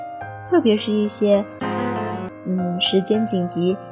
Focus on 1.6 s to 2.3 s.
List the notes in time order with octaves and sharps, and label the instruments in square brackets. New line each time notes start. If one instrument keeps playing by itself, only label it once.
[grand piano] G#2 F3 G#3 [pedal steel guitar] C4
[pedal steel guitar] B3
A3
F#3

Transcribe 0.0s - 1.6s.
特别是一些